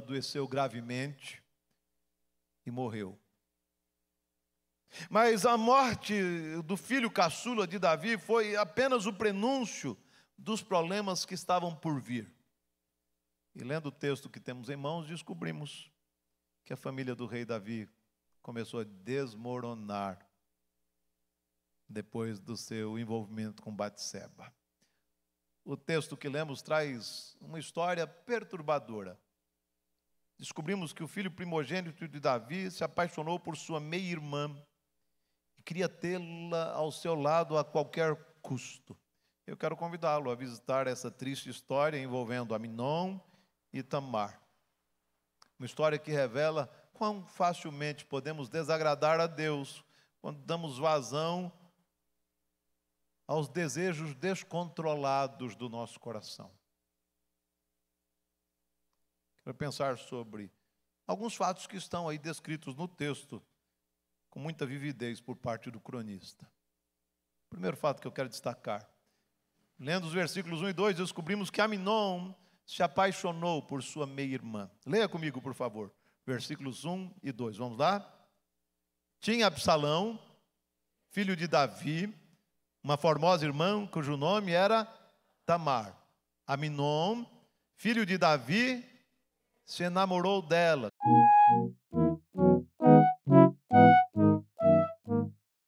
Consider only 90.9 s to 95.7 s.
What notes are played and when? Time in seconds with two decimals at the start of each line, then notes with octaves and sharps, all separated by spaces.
91.04 B2 A#3 D#4 G#5
91.48 B2 F#3 A#3
91.92 E2 D#3 A#3 E4
92.38 E2 B2 F#3 C#4
92.82 D#3 G#3 B3 D#4 F#5
93.28 C#3 F#3 C#4 E4
93.72 G#2 E3 B3 D#4 F#5
94.16 G#2 D#3 G#3 D#4
94.61 F#2 D#3 A#3 E5
95.06 G#2 D#3 A#3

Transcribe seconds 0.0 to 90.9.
adoeceu gravemente e morreu. Mas a morte do filho caçula de Davi foi apenas o prenúncio dos problemas que estavam por vir. E lendo o texto que temos em mãos, descobrimos que a família do rei Davi começou a desmoronar depois do seu envolvimento com Batseba. O texto que lemos traz uma história perturbadora. Descobrimos que o filho primogênito de Davi se apaixonou por sua meia-irmã e queria tê-la ao seu lado a qualquer custo. Eu quero convidá-lo a visitar essa triste história envolvendo Aminon e Tamar. Uma história que revela quão facilmente podemos desagradar a Deus quando damos vazão aos desejos descontrolados do nosso coração. Quero pensar sobre alguns fatos que estão aí descritos no texto com muita vividez por parte do cronista. Primeiro fato que eu quero destacar. Lendo os versículos 1 e 2, descobrimos que Aminon se apaixonou por sua meia-irmã. Leia comigo, por favor. Versículos 1 e 2. Vamos lá? Tinha Absalão, filho de Davi, uma formosa irmã cujo nome era Tamar. Aminon, filho de Davi, se enamorou dela.